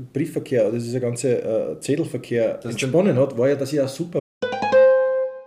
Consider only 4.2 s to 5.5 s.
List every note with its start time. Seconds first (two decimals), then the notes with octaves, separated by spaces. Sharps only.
4.42 B4
4.52 G5
4.62 G#5
4.72 C5